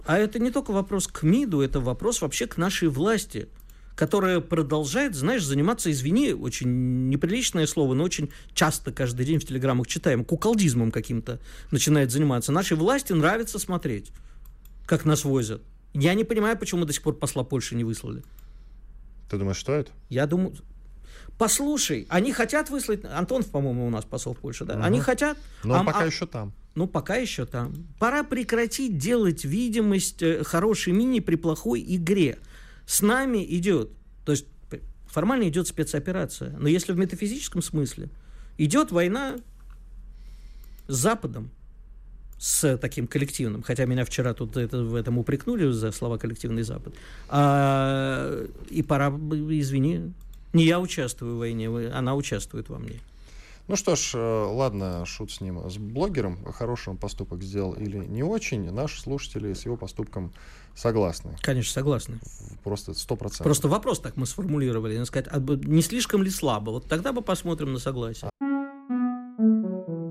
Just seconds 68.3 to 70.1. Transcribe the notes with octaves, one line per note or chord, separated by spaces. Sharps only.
C#4
B3
A3
F#3
E3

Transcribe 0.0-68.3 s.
А это не только вопрос к МИДу, это вопрос вообще к нашей власти которая продолжает, знаешь, заниматься, извини, очень неприличное слово, но очень часто каждый день в телеграммах читаем, куколдизмом каким-то начинает заниматься. Нашей власти нравится смотреть, как нас возят. Я не понимаю, почему мы до сих пор посла Польши не выслали. Ты думаешь, что это? Я думаю, Послушай, они хотят выслать... Антонов, по-моему, у нас посол в Польше, да? Угу. Они хотят... Но а, пока а, еще там. Ну, пока еще там. Пора прекратить делать видимость э, хорошей мини при плохой игре. С нами идет... То есть формально идет спецоперация. Но если в метафизическом смысле, идет война с Западом, с таким коллективным, хотя меня вчера тут это, в этом упрекнули за слова коллективный Запад. А, и пора, извини, не я участвую в войне, она участвует во мне. Ну что ж, э, ладно, шут с ним. С блогером хороший он поступок сделал или не очень, наши слушатели с его поступком согласны. Конечно, согласны. Просто сто процентов. Просто вопрос так мы сформулировали, надо сказать, а не слишком ли слабо? Вот тогда бы посмотрим на согласие.